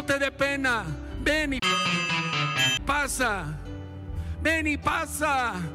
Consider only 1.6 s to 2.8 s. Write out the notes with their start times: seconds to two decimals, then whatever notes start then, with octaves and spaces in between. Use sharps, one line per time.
1.63 F#3 D#6 G#6 C7 E7 G7
1.86 F3
2.10 E3
2.33 D3
2.56 C3 D#6 G#6 C7 E7 G7